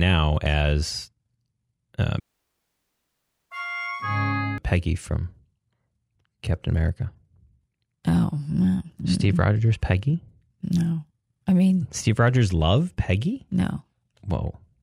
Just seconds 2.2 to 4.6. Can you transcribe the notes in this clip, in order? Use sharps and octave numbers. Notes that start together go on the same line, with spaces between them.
F5 C#6
G#2 C#3 G#4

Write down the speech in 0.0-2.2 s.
now as uh,